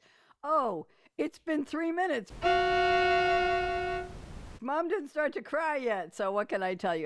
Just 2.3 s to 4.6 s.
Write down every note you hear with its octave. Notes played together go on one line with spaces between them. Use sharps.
F#4 F5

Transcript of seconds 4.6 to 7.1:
Mom didn't start to cry yet. So, what can I tell you?